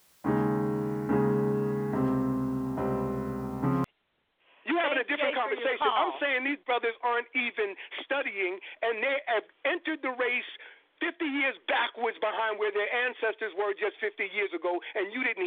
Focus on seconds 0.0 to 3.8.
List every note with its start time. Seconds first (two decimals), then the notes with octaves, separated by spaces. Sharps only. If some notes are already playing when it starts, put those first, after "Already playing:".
0.24 D#2 C#3 G#3 D#4 G#4
1.09 D#2 C#3 G#3 D#4 G#4
1.93 C#2 C3 G3 C4
2.77 C#2 C3 G3 C4
3.63 C#3 F3 C4